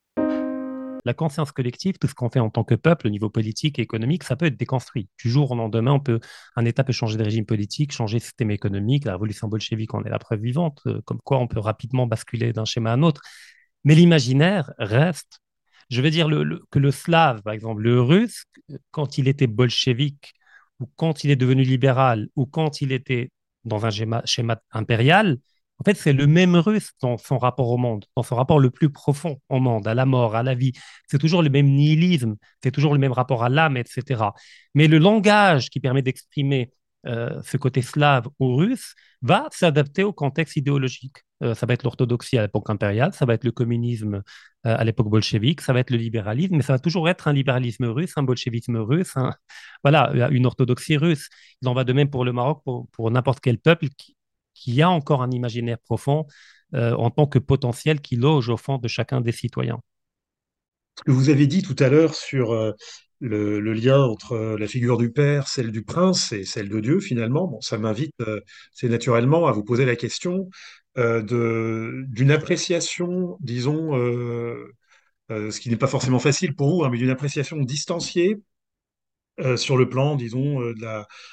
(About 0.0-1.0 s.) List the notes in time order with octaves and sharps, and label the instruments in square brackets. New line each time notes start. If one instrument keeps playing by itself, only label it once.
[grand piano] C4 [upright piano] D#4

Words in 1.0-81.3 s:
La conscience collective, tout ce qu'on fait en tant que peuple au niveau politique et économique, ça peut être déconstruit. Du jour au lendemain, on peut, un État peut changer de régime politique, changer de système économique. La révolution bolchevique en est la preuve vivante, euh, comme quoi on peut rapidement basculer d'un schéma à un autre. Mais l'imaginaire reste. Je veux dire que le slave, par exemple, le russe, quand il était bolchevique, ou quand il est devenu libéral, ou quand il était dans un schéma impérial, en fait, c'est le même russe dans son rapport au monde, dans son rapport le plus profond au monde, à la mort, à la vie. C'est toujours le même nihilisme, c'est toujours le même rapport à l'âme, etc. Mais le langage qui permet d'exprimer euh, ce côté slave ou russe va s'adapter au contexte idéologique. Euh, ça va être l'orthodoxie à l'époque impériale, ça va être le communisme à l'époque bolchevique, ça va être le libéralisme, mais ça va toujours être un libéralisme russe, un bolchevisme russe, voilà, une orthodoxie russe. Il en va de même pour le Maroc, pour, n'importe quel peuple qui, qui, a encore un imaginaire profond en tant que potentiel qui loge au fond de chacun des citoyens. Ce que vous avez dit tout à l'heure sur le, lien entre la figure du père, celle du prince et celle de Dieu, finalement, bon, ça m'invite, euh, c'est naturellement à vous poser la question euh, d'une appréciation, disons, euh, ce qui n'est pas forcément facile pour vous, hein, mais d'une appréciation distanciée sur le plan, disons, de la,